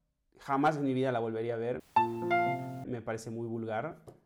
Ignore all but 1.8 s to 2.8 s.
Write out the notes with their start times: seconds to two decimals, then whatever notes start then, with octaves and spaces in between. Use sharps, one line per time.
1.96 A#2 A5
2.22 F3
2.31 F5
2.46 C3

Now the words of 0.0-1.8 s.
jamás en mi vida la volvería a ver.